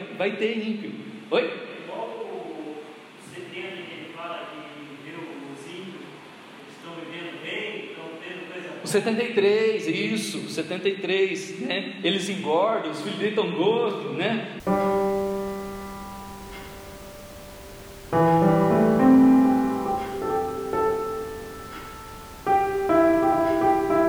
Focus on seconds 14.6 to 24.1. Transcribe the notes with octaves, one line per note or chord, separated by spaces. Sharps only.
G3
E3
G3
A3
C4
G4
G4
A4
G4
A4
G4
E4
G4
E4
G4
E4